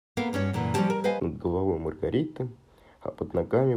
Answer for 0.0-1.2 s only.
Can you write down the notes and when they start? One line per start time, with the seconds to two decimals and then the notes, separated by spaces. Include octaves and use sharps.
0.17 A#3 B3 A4 A#4 F5
0.33 G2 C#4 F#4 C#5
0.53 F#2 A#2 D3 E3
0.74 F3 G3 C#4 F#4 G4 A5
0.90 A#4
1.04 B4 C5 D#5 F5 G#5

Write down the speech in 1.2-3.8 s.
над головой Маргариты, а под ногами